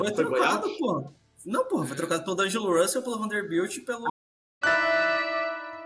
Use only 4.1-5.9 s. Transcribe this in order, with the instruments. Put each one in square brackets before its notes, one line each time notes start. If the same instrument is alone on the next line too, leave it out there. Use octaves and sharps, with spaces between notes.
[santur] D#4 E4 F5 [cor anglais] D5 [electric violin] E5 [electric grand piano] F#6 A6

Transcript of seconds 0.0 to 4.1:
Foi, foi trocado, pô. Não, pô, foi trocado pelo D'Angelo Russell, pelo Vanderbilt e pelo.